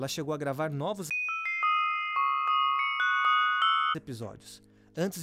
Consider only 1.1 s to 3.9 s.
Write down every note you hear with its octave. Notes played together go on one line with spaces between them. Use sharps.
D#7
E6
C7
D#6
C#6
D#6
C#7
F#6
D#6
E6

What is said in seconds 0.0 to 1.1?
ela chegou a gravar novos